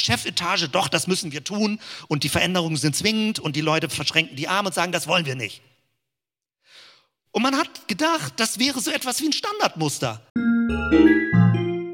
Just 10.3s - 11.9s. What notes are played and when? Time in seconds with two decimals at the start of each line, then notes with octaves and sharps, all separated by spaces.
10.36 A#3
10.69 D2 G#4 F6 E7
10.91 A3 D#4 E4 G4 G#4 A#4
11.06 G#6 B6
11.32 A#2 F3 A3
11.54 F4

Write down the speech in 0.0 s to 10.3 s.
Chefetage, doch, das müssen wir tun und die Veränderungen sind zwingend und die Leute verschränken die Arme und sagen, das wollen wir nicht. Und man hat gedacht, das wäre so etwas wie ein Standardmuster,